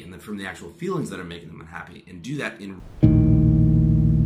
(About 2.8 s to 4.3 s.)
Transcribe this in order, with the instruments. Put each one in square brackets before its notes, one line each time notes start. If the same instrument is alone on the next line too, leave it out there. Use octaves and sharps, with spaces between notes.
[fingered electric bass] A#1 D#2 A2 D#3